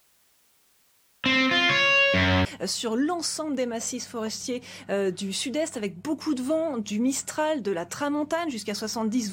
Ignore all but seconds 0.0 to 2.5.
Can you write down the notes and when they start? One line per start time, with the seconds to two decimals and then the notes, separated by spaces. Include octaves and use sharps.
1.26 C4
1.51 F4
1.70 C#5
2.14 F#2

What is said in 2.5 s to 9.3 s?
euh, sur l'ensemble des massifs forestiers du sud-est avec beaucoup de vent, du Mistral, de la Tramontane jusqu'à 70